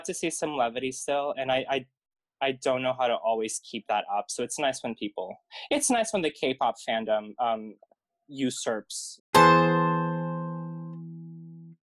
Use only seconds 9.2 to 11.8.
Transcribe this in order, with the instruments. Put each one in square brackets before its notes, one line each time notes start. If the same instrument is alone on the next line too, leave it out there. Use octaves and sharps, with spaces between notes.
[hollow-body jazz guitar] E3 B3 G#4 [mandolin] C5 A5